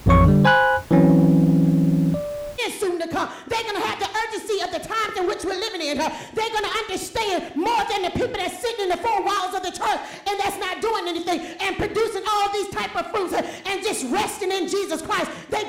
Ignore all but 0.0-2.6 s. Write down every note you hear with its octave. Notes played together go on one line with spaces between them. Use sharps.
A1 F2 E3 C#5 C#6
D3 G3
C5 G#5 B5 F#6
E3 F#3 C4 C#4
D5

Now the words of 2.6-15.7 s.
is soon to come. They're going to have the urgency of the times in which we're living in. They're going to understand more than the people that sitting in the four walls of the church and that's not doing anything and producing all these type of fruits and just resting in Jesus Christ. they've